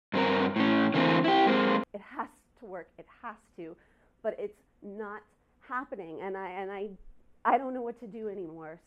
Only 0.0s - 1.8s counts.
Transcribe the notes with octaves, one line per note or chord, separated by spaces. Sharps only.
G2 C4 A#4
A2 C#4
D3 E3 A3 A#3 C4
E4 G4
G#3 A#3 C4